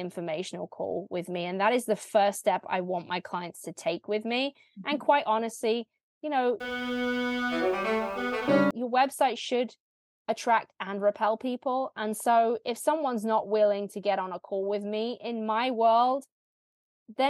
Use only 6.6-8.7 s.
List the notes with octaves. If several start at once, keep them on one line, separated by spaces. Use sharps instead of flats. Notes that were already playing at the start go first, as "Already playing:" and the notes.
Already playing: B3
E3
F#3
G3
A3
G3
B3
A3
B3
C#3 G3 C#4 D4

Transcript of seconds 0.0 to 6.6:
informational call with me. And that is the first step I want my clients to take with me. Mm-hmm. And quite honestly, you know,